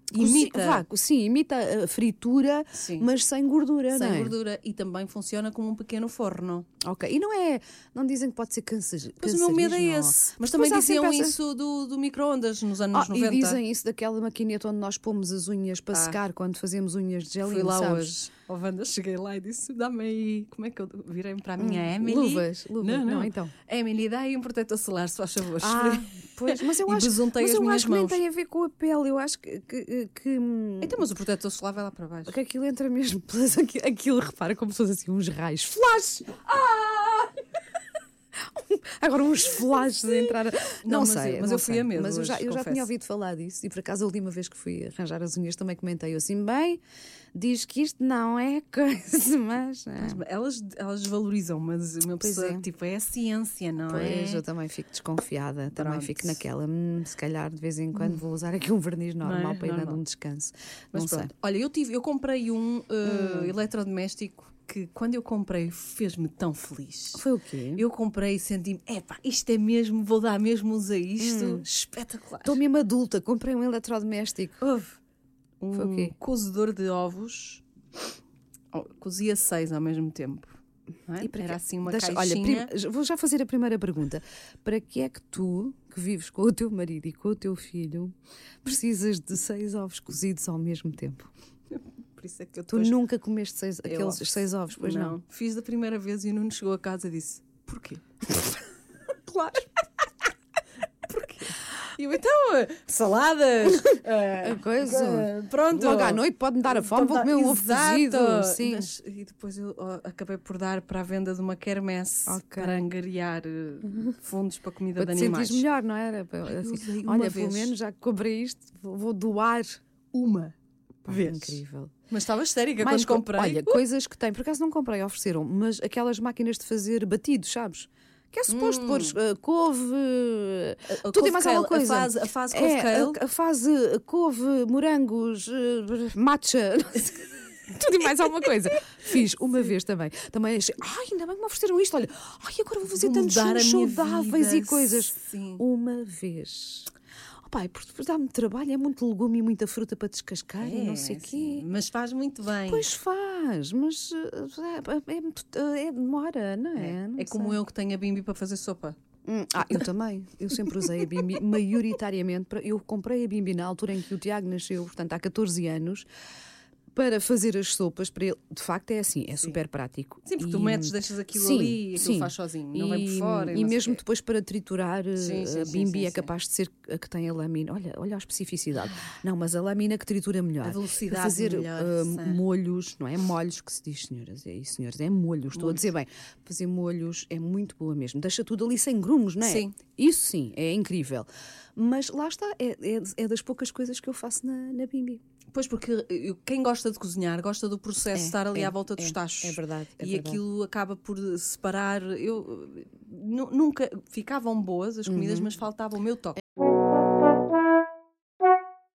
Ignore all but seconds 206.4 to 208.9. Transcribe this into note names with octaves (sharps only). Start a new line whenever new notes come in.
B1 B2 F#3 C#4
D4
D4
E4
F#4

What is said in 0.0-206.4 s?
imita. sim, imita a fritura, Sim. mas sem gordura, Sem não é? gordura. E também funciona como um pequeno forno. Ok, e não é. Não dizem que pode ser cansa- Mas o meu medo é esse. Mas também diziam essa- isso do, do micro-ondas nos anos Ah, 90. e dizem isso daquela maquineta onde nós pomos as unhas para secar quando fazemos unhas de gelinho, Fui lá hoje. Oh, Wanda, cheguei lá e disse: dá-me aí. Como é que eu virei-me para a minha Emily? luvas, luvas. Não, não. Não, então. Emily, dá aí um protetor solar, se faz favor. Ah, pois, mas eu acho, mas as eu acho que nem tem a ver com a pele. Eu acho que, que, que, hum, Então, mas o protetor solar vai lá para baixo. que aquilo entra mesmo. Aquilo, aquilo, repara, como se fosse assim uns raios. Flash! Ah! Agora uns flashes a entrar. Não, mas sei, eu- mas não eu fui sei. a medo Mas eu já, hoje, eu já tinha ouvido falar disso e por acaso a última vez que fui arranjar as unhas também comentei eu assim: bem, diz que isto não é coisa, mas. ah, Elas, elas desvalorizam, mas uma Pois pessoa, é. tipo, é a ciência, não Pois, é? eu também fico desconfiada, também Pronto. fico naquela. hum, se calhar de vez em quando vou usar aqui um verniz normal é? para ir dando um descanso. Mas não pronto. sei. Hum. Olha, eu, tive, eu comprei um uh, eletrodoméstico que, quando eu comprei, fez-me tão feliz. Foi o quê? Eu comprei e senti-me, epá, isto é mesmo, vou dar mesmo uso a isto. Hum. Espetacular. Estou mesmo adulta, comprei um eletrodoméstico. Houve um Foi o quê? cozedor de ovos. Oh, cozia seis ao mesmo tempo. não é? E para Era quê? assim uma Deixa- caixinha. Olha, vou já fazer a primeira pergunta. Para que é que tu, que vives com o teu marido e com o teu filho, precisas de seis ovos cozidos ao mesmo tempo? Por isso é que eu Tu depois- nunca comeste seis, aqueles ovos. seis ovos, pois não? Fiz da primeira vez e o Nuno chegou a casa e disse: Porquê? Claro. Porquê? E eu, então, saladas, A coisa. eh, pronto. Logo à noite pode-me dar a fome, vou comer um ovo cozido. Sim. Mas- E depois eu oh, acabei por dar para a venda de uma quermesse Ok. para angariar eh, fundos para comida Para de animais. sentires melhor, não era? Assim, olha, vez. pelo menos já que comprei isto, vou, vou doar. Uma Pá. Incrível. Mas estava histérica quando co- comprei. Olha, coisas que tem, por acaso não comprei, ofereceram, mas aquelas máquinas de fazer batidos, sabes? Que é suposto pôr uh, couve, A- a tudo e mais couve alguma kale, a coisa. fase- a fase é, couve kale. A, a fase couve, morangos, uh, matcha. Tudo e mais alguma coisa. Fiz uma vez também. Também achei, ai, ainda bem que me ofereceram isto. Olha, ai, agora vou fazer Vou tantos saudáveis e coisas. sim. Uma vez. Pai, porque dá-me trabalho, é muito legume e muita fruta para descascar e não sei o quê. sim, Mas faz muito bem. Pois faz, mas eh, é, é, muito- é demora, não é? Não é como eu que tenho a bimbi para fazer sopa. Hum, ah, eu também. Eu sempre usei a Bimbi, maioritariamente. para- Eu comprei a Bimbi na altura em que o Tiago nasceu, portanto há 14 anos, para fazer as sopas para ele. De facto é assim, é super prático. Sim, porque tu E- metes, deixas aquilo ali e aquilo faz sozinho, não vem por E- fora e E, mesmo depois para triturar, eh, Sim, sim, a sim, Bimbi sim, é sim. capaz de ser a que tem a lamina. Olha, olha a especificidade. Não, mas a lamina que tritura melhor. A velocidade Para fazer melhor, sim. molhos, não é molhos que se diz, senhoras, isso, senhores, é molhos, estou a dizer bem. Fazer molhos é muito boa mesmo. Deixa tudo ali sem grumos, não é? Sim. Isso sim, é incrível. Mas lá está, é, é, é das poucas coisas que eu faço na, na Bimbi. Pois, porque quem gosta de cozinhar gosta do processo É, de estar ali é, à volta é, dos tachos. é verdade, é e verdade. aquilo acaba por separar. Eu nu- nunca ficavam boas as comidas, mas faltava o meu toque.